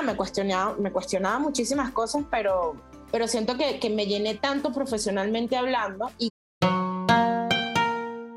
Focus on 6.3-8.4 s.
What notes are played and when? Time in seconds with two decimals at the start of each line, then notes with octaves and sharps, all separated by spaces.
6.62 F#3
7.09 A#3
7.51 G5
7.75 A#4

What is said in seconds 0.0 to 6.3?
me cuestionaba, me cuestionaba muchísimas cosas, pero, pero siento que, que me llené tanto profesionalmente hablando y